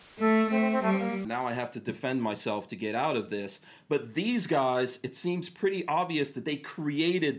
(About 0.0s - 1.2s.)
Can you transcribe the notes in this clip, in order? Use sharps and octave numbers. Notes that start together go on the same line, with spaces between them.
A3 A4
A3 C4
C4
C4
G3 A3
C4
A#3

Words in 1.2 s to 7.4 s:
now I have to defend myself to get out of this." But these guys, it seems pretty obvious that they created